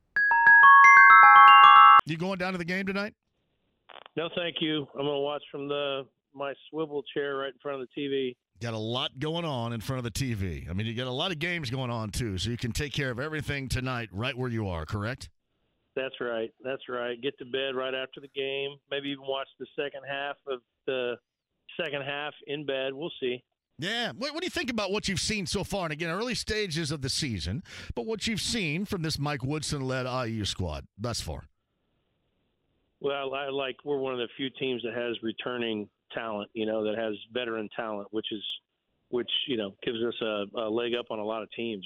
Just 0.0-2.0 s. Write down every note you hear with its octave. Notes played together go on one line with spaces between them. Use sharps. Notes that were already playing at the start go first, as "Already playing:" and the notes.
G#6
A#5
G#6
C#6
C7
G6
E6
G#5
C#6
F7
D6
E6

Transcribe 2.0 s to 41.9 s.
You going down to the game tonight? No, thank you. I'm going to watch from the my swivel chair right in front of the TV. Got a lot going on in front of the TV. I mean, you got a lot of games going on too, so you can take care of everything tonight right where you are. Correct? That's right. That's right. Get to bed right after the game. Maybe even watch the second half of the second half in bed. We'll see. Yeah. What, what, do you think about what you've seen so far? And again, early stages of the season, but what you've seen from this Mike Woodson led IU squad thus far? Well, I like we're one of the few teams that has returning talent, you know, that has veteran talent, which is which you know gives us a, a leg up on a lot of teams.